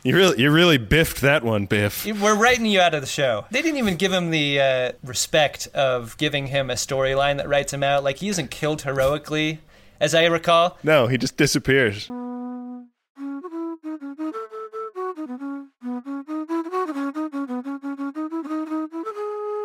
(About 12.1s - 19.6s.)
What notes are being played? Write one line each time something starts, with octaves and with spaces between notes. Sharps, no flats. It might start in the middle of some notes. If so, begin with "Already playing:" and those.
Already playing: B3
C#4
F#4
E4
D#4
C#4
D#4
A4
A4
A4
F#4
D#4
B3
C#4
B3
C#4
D#4
E4
E4
F#4
D#4
C#4
D#4
C#4
B3
C#4
C#4
C#4
D#4
E4
C#4
D#4
E4
D#4
E4
A4
G#4